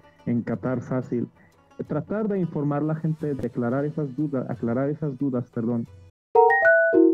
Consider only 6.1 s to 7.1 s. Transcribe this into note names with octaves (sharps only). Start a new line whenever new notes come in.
A4 A#4 F#5 A#5
G5 A#6
E5 F#6
E4 F#4 A#4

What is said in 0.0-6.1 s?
en Qatar Fácil, tratar de informar a la gente, declarar esas dudas, aclarar esas dudas, perdón,